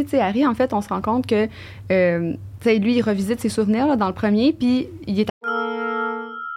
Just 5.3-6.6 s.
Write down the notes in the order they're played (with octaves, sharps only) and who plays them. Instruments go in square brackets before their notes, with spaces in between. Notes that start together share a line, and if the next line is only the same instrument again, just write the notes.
[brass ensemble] A#3 A4 [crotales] E6 F6